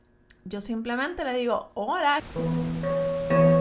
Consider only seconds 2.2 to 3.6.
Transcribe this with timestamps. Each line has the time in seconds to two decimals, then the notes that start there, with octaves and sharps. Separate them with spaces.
2.36 E3 B3 B4
2.83 C#5
3.30 E3 B3 C#5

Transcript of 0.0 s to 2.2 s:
yo simplemente le digo, hola,